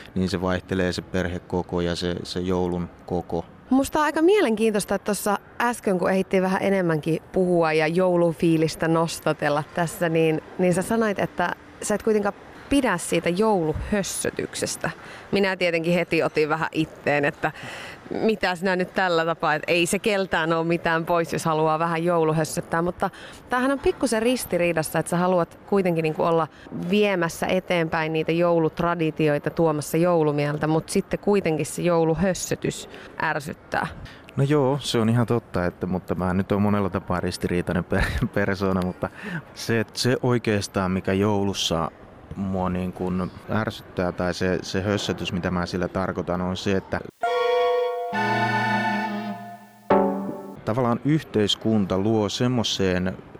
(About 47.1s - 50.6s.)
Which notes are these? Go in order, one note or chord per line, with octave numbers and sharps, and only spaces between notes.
A#4 B4 F5 C#6
A#2 G#3 E4 F#5 A5
G3 C#4 F#4 A4 C#5 D5